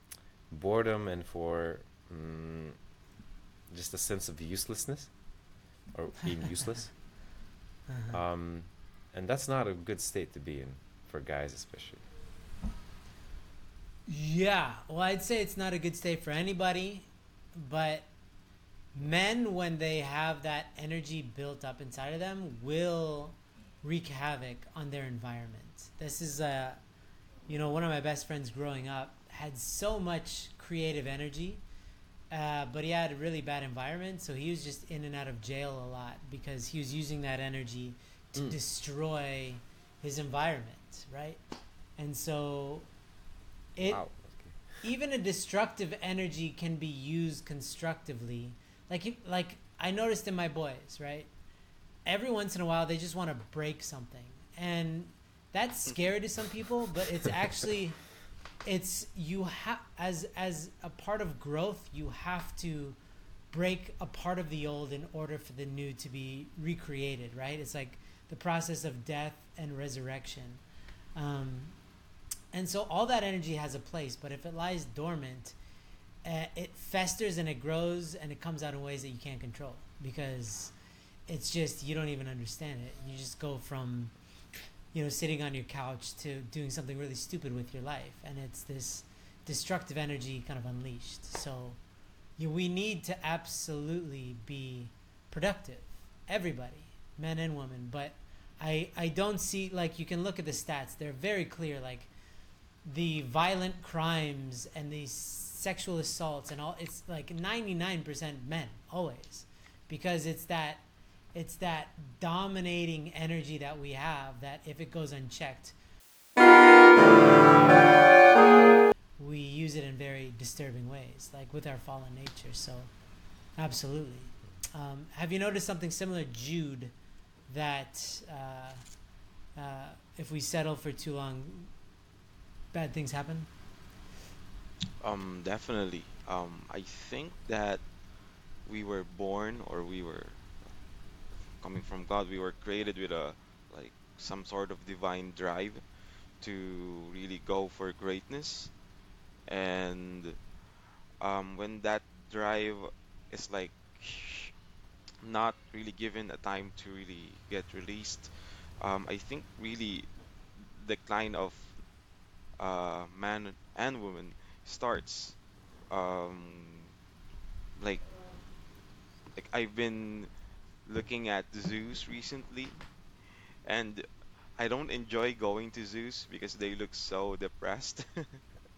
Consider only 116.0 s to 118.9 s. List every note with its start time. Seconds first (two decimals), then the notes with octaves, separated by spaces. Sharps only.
116.38 B3 D#4 F4 G4 A#4
116.97 A2 D3 E3 G3
117.68 F4 C#5 D5 F#5 G5
118.35 A#3 G#4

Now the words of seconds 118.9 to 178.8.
we use it in very disturbing ways like with our fallen nature. So absolutely. Um, have you noticed something similar jude that uh, uh, if we settle for too long bad things happen Um, definitely. Um, I think that we were born or we were coming from God. We were created with a like some sort of divine drive to really go for greatness, and um, when that drive is like not really given a time to really get released, um, I think really the decline of uh, man and woman starts. Um, like, like I've been looking at zoos recently, and I don't enjoy going to zoos because they look so depressed.